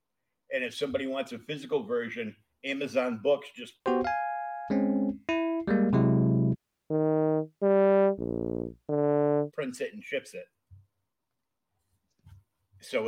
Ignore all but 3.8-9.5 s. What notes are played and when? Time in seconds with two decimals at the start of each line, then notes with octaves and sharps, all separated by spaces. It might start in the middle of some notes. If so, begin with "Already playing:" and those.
3.86 B3 F#4 G4 C5
4.05 F5 G#5
4.70 G#3 C4 C#4
5.29 E4
5.67 G3 G#3 A#3
5.93 C3 F#3 G#3 E4
6.91 D#3
7.63 G3
8.19 A#1
8.89 D3